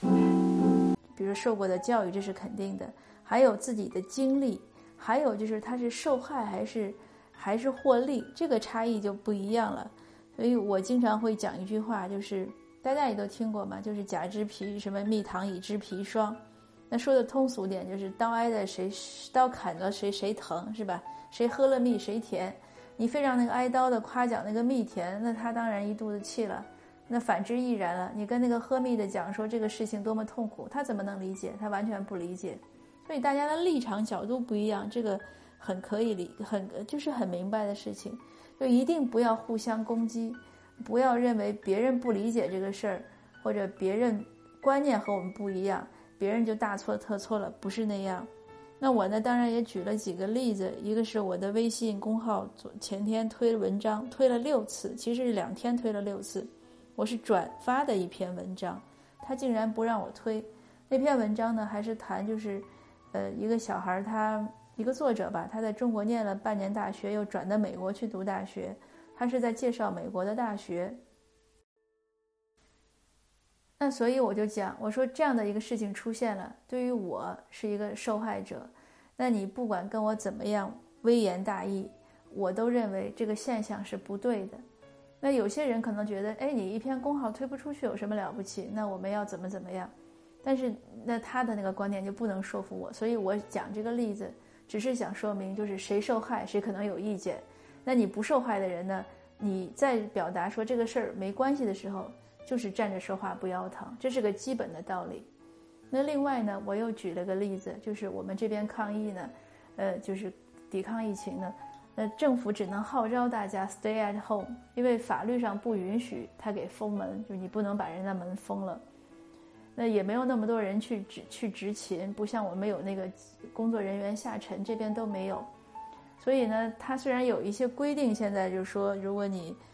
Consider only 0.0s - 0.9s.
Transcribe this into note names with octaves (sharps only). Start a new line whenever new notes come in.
F#3 C4 E4 A4
F#3 C4 E4 A4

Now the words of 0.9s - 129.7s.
比如受过的教育，这是肯定的；还有自己的经历，还有就是他是受害还是还是获利，这个差异就不一样了。所以我经常会讲一句话，就是大家也都听过嘛，就是甲之皮什么蜜糖，乙之砒霜。那说的通俗点，就是刀挨在谁，刀砍着谁，谁疼是吧？谁喝了蜜谁甜？你非让那个挨刀的夸奖那个蜜甜，那他当然一肚子气了。那反之亦然了。你跟那个喝蜜的讲说这个事情多么痛苦，他怎么能理解？他完全不理解。所以大家的立场角度不一样，这个很可以理，很就是很明白的事情。就一定不要互相攻击，不要认为别人不理解这个事儿，或者别人观念和我们不一样。别人就大错特错了，不是那样。那我呢，当然也举了几个例子。一个是我的微信公号，昨前天推文章，推了六次，其实是两天推了六次。我是转发的一篇文章，他竟然不让我推。那篇文章呢，还是谈就是，呃，一个小孩他一个作者吧，他在中国念了半年大学，又转到美国去读大学，他是在介绍美国的大学。那所以我就讲，我说这样的一个事情出现了，对于我是一个受害者，那你不管跟我怎么样微言大义，我都认为这个现象是不对的。那有些人可能觉得，哎，你一篇公号推不出去有什么了不起？那我们要怎么怎么样？但是那他的那个观点就不能说服我，所以我讲这个例子，只是想说明，就是谁受害，谁可能有意见。那你不受害的人呢？你在表达说这个事儿没关系的时候。就是站着说话不腰疼，这是个基本的道理。那另外呢，我又举了个例子，就是我们这边抗疫呢，呃，就是抵抗疫情呢，那政府只能号召大家 stay at home，因为法律上不允许他给封门，就你不能把人家门封了。那也没有那么多人去执去执勤，不像我们有那个工作人员下沉，这边都没有。所以呢，他虽然有一些规定，现在就是说，如果你